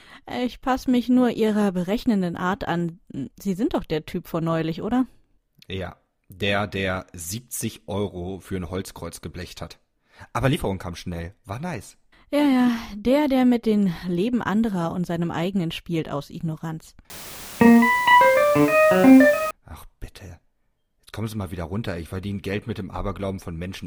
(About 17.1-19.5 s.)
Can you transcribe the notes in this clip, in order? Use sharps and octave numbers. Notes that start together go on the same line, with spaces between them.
A#3
B5
B5
C5
D5
D3
D#5
F#3
C4
D5
D#5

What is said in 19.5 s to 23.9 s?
Ach, bitte. Jetzt kommen Sie mal wieder runter. Ich verdiene Geld mit dem Aberglauben von Menschen.